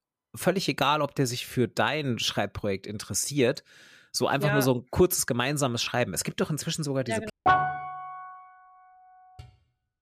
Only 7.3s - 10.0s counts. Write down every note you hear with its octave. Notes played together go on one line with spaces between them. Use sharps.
F#5 C#6 F#6